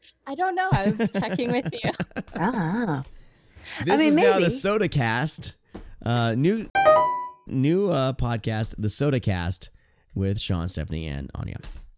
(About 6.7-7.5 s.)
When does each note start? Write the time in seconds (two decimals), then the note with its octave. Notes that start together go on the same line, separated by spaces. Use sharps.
6.75 G5
6.85 D#5
6.96 B5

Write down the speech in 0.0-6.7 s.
I don't know. I was checking with you. Ah, This mean, is now the maybe. Soda Cast, uh, new